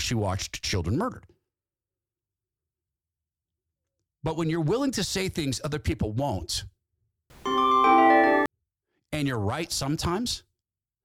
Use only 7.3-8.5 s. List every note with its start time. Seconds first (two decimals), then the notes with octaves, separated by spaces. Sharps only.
7.46 C4 G4 C6
7.58 D6
7.71 C6
7.84 C4 E4 A4 G5
7.98 E5
8.10 D5
8.24 D4 G4 D5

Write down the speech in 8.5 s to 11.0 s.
and you're right sometimes,